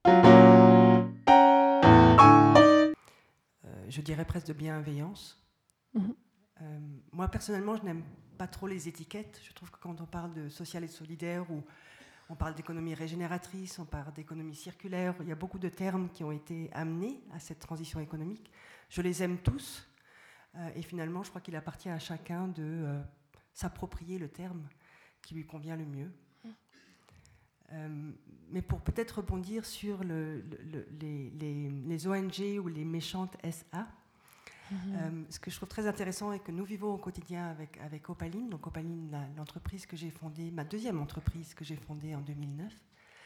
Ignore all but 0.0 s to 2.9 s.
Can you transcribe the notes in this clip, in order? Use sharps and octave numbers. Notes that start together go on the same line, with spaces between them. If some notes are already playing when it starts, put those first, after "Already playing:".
F#3 F4
A#2 F#3 A#3 C#4
C#4 F#5 G5 A#5
E2 A2
A2 D3 G#5 C#6 E6
D#4 D5